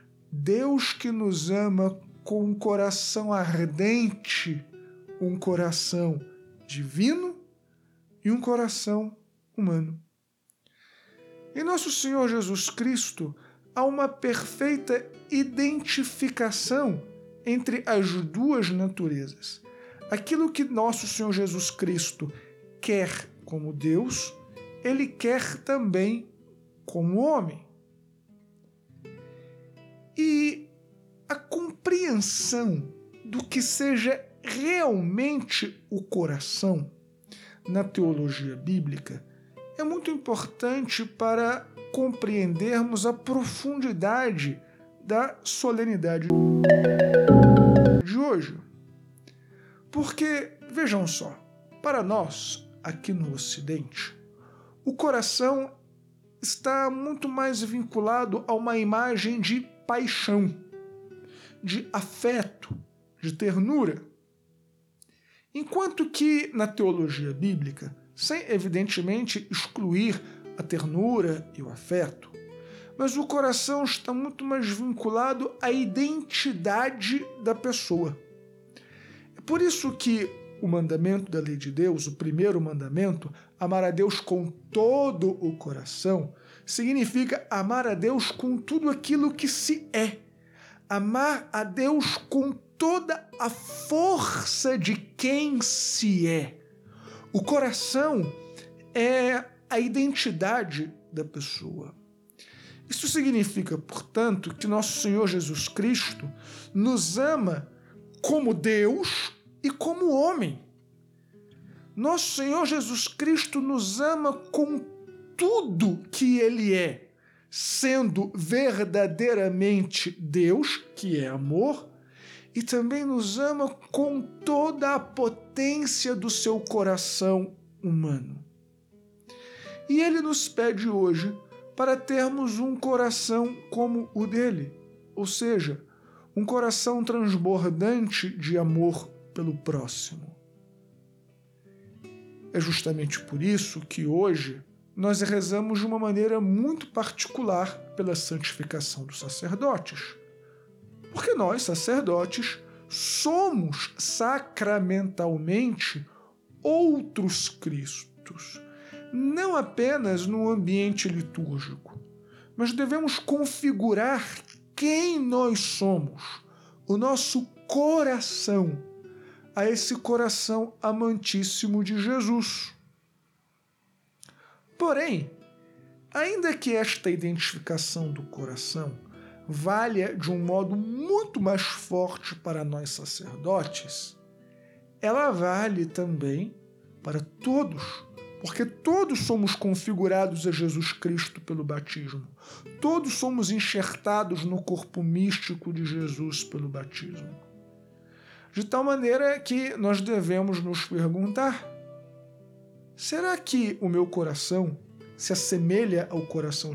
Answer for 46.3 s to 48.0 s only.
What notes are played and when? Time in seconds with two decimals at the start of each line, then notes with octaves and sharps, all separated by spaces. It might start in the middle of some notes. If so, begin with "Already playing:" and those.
Already playing: E3 B3 F#4
46.64 C#5
46.70 D5
46.84 B4
46.99 C#5
47.14 B4
47.28 C#2 B2 G3 C#4 A4
47.43 B4
47.57 A4
47.76 C#5
47.85 B4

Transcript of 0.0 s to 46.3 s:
Deus que nos ama com um coração ardente, um coração divino e um coração humano. Em nosso Senhor Jesus Cristo há uma perfeita identificação entre as duas naturezas aquilo que nosso Senhor Jesus Cristo quer como Deus, ele quer também como homem. E a compreensão do que seja realmente o coração na teologia bíblica é muito importante para compreendermos a profundidade da solenidade